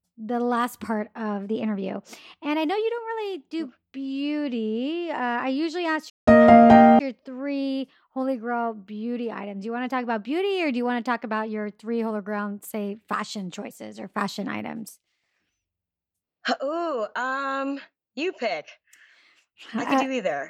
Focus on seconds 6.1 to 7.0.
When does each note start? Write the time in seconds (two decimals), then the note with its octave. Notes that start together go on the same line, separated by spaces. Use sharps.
6.27 A#3 D#5
6.48 A#3 F5
6.70 A#3 D#5 G5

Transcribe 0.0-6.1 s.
the last part of the interview. And I know you don't really do beauty. Uh, I usually ask